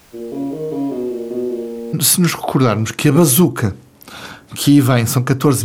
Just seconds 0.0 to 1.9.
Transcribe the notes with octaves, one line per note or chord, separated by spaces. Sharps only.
A#2
C#3
D#3
C#3
B2
A#2
B2
A#2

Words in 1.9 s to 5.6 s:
se nos recordarmos que a bazuca que aí vem são 14